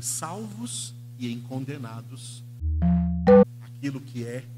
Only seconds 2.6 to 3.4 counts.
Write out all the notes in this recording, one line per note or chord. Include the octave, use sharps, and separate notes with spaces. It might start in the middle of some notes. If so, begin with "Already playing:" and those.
Already playing: D#2
F3
G3 B4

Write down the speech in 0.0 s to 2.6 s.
salvos e em condenados,